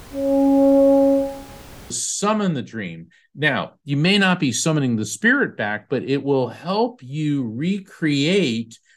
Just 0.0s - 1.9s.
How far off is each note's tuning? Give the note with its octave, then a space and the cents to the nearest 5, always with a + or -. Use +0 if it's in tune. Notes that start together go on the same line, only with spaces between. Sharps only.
C#4 -15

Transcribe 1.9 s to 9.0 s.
summon the dream. Now, you may not be summoning the spirit back, but it will help you recreate